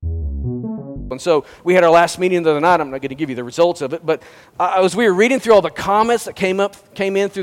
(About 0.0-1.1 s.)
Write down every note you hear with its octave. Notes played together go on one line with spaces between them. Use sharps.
E2
C#2
B2
A3
C#3
G1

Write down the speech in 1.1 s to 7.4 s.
And so we had our last meeting the other night. I'm not going to give you the results of it, but uh, as we were reading through all the comments that came up, came in through